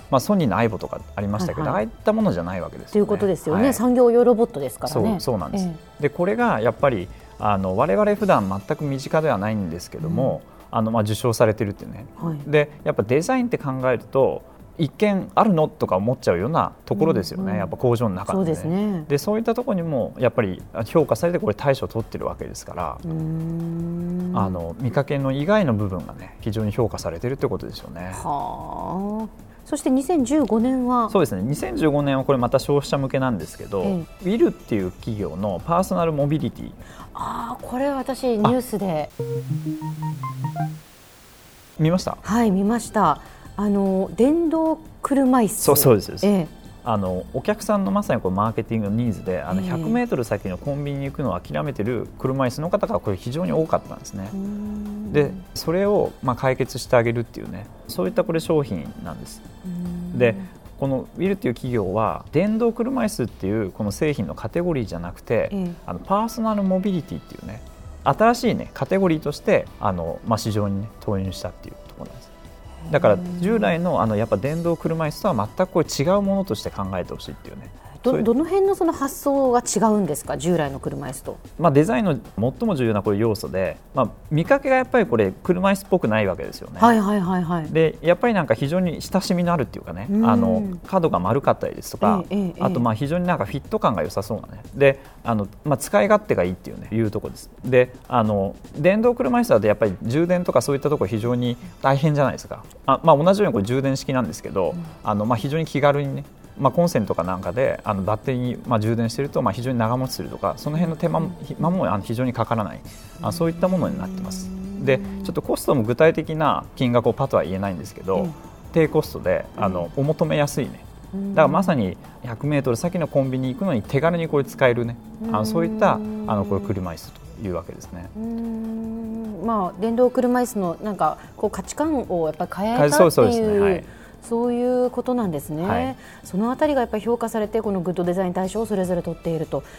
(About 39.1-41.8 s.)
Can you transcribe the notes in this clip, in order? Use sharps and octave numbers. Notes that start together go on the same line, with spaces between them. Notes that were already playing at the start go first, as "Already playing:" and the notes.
C3 A#4
C3
D#3
D#4
D#3 A#5
D#3
A#5
C3
C6
C3
D#3 A#5
F5
D#3 G5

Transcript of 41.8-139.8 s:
見ました？はい見ました。あの電動車椅子。そうそうです。ええ。あのお客さんのまさにこうマーケティングのニーズであのええ。100メートル先のコンビニに行くのを諦めてる車椅子の方がこれ非常に多かったんですね。でそれをまあ解決してあげるっていうねそういったこれ商品なんです。でこのウィルっていう企業は電動車椅子っていうこの製品のカテゴリーじゃなくて、ええあのパーソナルモビリティっていうね新しいねカテゴリーとしてあの、まあ、市場に、ね、投入したっていうところなんです。だから従来のあのやっぱ電動車椅子とは全くこれ違うものとして考えてほしいっていうね。どどの辺のその発想が違うんですか？従来の車椅子と。まあ、デザインの最も重要なこれ要素で、まあ、見かけがやっぱりこれ車椅子っぽくないわけですよね。はいはいはいはい。でやっぱりなんか非常に親しみのあるっていうかねうん。あの角が丸かったりですとか、ええええあとまあ非常になんかフィット感が良さそうなね。であの、まあ、使い勝手がいいっていうねいうところです。であの電動車椅子だとやっぱり充電とかそういったところ非常に大変じゃないですか。あ、まあ、同じようにこれ充電式なんですけど、あのまあ非常に気軽にねまあ、コンセントかなんかであのバッテリーにまあ充電しているとまあ非常に長持ちするとかその辺の手間間もあの非常にかからない。あそういったものになってます。でちょっとコストも具体的な金額をパッとは言えないんですけど、うん。低コストであのお求めやすいね。だからまさに100メートル先のコンビニ行くのに手軽にこれ使えるね。あのそういったあのこれ車椅子というわけですね。まあ電動車椅子のなんかこう価値観をやっぱり変えたってそうそうですいう。ね。はいそういうことなんですね、はいそのあたりがやっぱり評価されてこのグッドデザイン大賞をそれぞれ取っていると